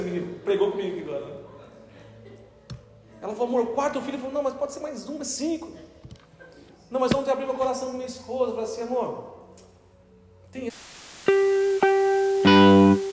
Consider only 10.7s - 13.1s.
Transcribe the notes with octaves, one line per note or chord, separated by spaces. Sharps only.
G4
G4 G5
G2 B4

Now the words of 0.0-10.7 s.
me pregou comigo agora. Ela falou, amor, quarto filho. Eu falei, não, mas pode ser mais um, cinco. Não, mas ontem eu abri meu coração com minha esposa. Eu falei assim, amor, tem